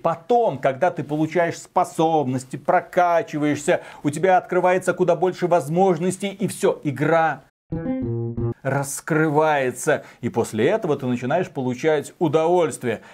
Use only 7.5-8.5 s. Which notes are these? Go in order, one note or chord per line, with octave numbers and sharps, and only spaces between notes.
E3
C4
A#2
A#2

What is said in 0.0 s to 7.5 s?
Потом, когда ты получаешь способности, прокачиваешься, у тебя открывается куда больше возможностей, и все, игра